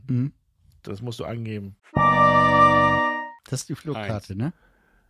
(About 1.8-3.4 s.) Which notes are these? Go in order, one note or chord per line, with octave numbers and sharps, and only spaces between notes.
F#1 B3 D#4 D5 A#5 D6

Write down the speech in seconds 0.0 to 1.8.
Mhm. Das musst du angeben.